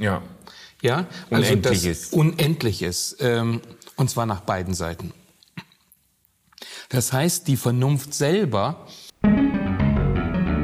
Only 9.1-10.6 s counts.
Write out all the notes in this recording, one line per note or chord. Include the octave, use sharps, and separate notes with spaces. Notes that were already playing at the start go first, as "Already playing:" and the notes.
G#3
C#4
G3
F#2
C#2
F#1
E2
F#3
D2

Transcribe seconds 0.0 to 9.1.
Ja. Ja, also unendlich ist. Unendlich ist. Ähm, und zwar nach beiden Seiten. Das heißt, die Vernunft selber